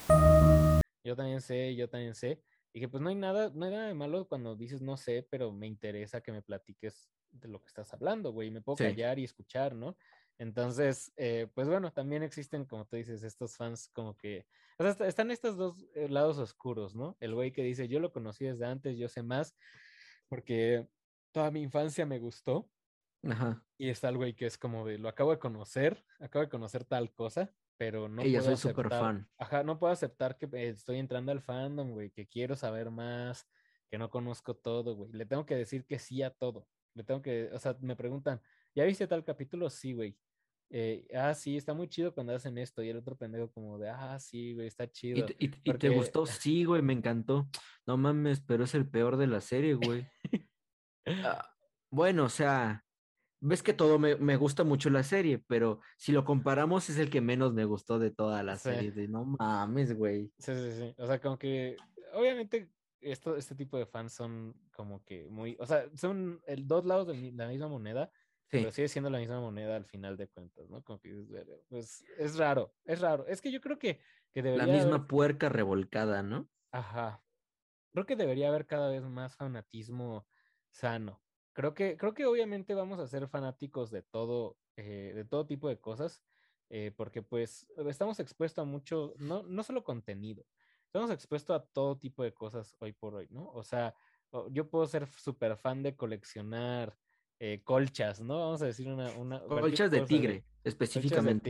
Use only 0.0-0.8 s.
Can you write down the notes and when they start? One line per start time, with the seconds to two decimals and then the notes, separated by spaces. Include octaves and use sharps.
0.09 D#2 D#5
0.25 D#2
0.41 D#2